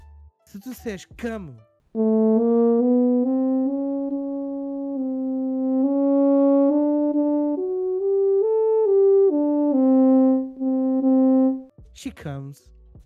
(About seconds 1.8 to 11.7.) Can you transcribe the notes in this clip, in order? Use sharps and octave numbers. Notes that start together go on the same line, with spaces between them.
A3
A#3
B3
C4
C#4
C#4
C4
C#4
D4
D4
F#4
G4
A4
G4
D4
C4
C4
C4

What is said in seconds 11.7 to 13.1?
she comes.